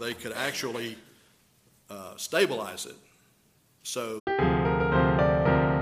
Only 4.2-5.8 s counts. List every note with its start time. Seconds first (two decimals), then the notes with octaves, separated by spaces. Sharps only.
4.27 G4
4.39 D2 C3 F3 G#4
4.65 A#4
4.80 A#4
4.92 D2 C3 F3 C5
5.19 D5
5.45 D2 C3 F3 A#4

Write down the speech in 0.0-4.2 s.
they could actually uh, stabilize it so